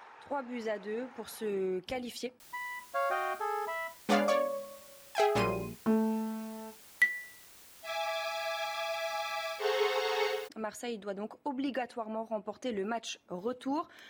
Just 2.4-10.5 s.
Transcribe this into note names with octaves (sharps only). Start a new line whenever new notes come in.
B5
C#5 F5
F#4 D#5 F5 G5
G#4 A4
E5 B5
G#3 B3 D4 C#5 D5 F5
C#5 D5 C#6
G#4 E5 G5 G#5
A#1 A#2 F#3 G3 C6 D#7
A3
B6
E5 G#5 D6
G#4 A4 C5 F#5 A#5 C#6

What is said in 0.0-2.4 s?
3 buts à 2 pour se qualifier.